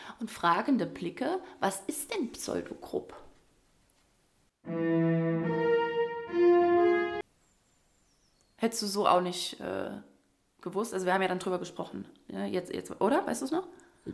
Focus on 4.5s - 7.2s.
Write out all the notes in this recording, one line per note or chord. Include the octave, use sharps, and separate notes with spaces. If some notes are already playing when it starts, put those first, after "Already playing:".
E3
A#4
F4
G#4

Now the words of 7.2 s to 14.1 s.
Hättest du so auch nicht äh, gewusst? Also wir haben ja dann drüber gesprochen. Ja, jetzt, jetzt, oder? Weißt du es noch?